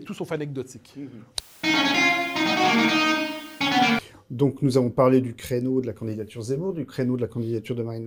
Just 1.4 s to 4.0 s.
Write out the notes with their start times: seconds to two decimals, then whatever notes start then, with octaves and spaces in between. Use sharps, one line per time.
1.64 D#4
1.75 C#4
1.85 C#4
1.94 F4
2.36 D#4
2.47 D#4
2.57 F#4
2.64 G#3
2.68 A#3
2.78 D#4
2.89 D#4
3.61 C#4
3.72 B3
3.82 A#3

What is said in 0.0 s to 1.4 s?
est tout sauf anecdotique. Mhm.